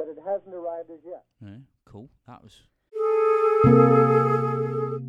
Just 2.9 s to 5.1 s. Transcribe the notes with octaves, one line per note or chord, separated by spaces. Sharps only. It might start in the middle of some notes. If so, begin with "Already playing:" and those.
G#4 A4
C3 A#3